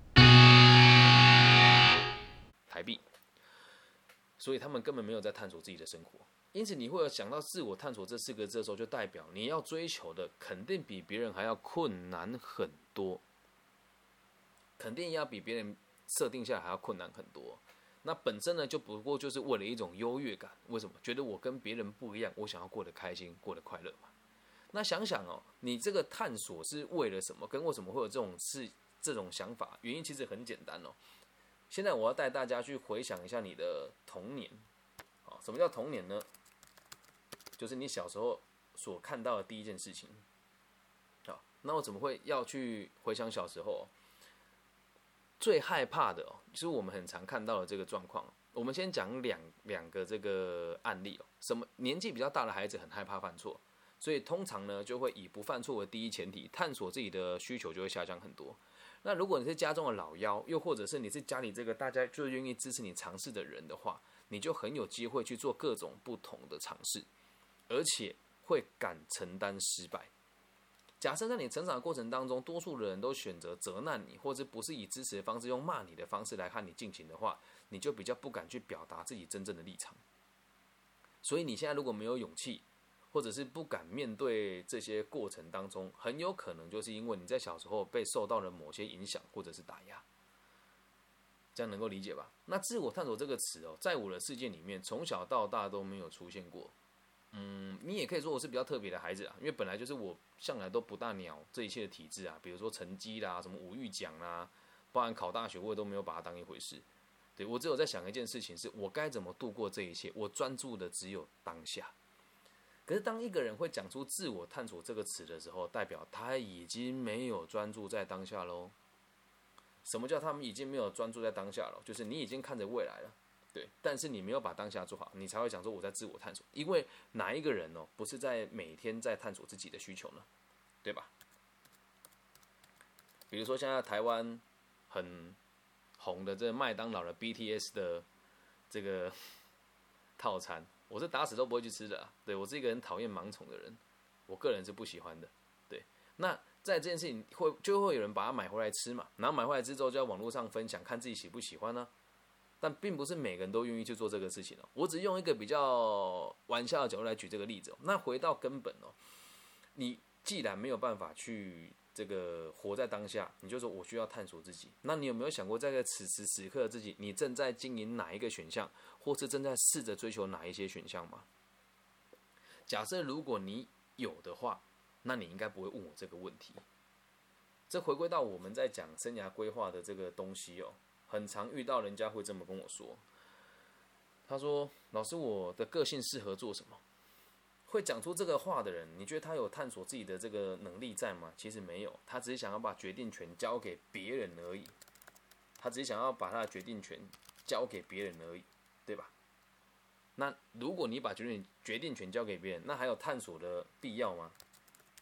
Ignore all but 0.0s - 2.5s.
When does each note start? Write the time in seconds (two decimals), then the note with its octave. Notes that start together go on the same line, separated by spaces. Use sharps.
0.18 B2 F#4 G#4